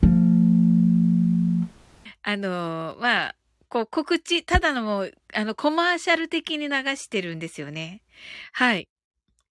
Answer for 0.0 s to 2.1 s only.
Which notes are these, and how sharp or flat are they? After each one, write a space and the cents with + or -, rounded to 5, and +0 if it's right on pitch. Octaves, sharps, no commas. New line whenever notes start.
F3 +0 A3 +45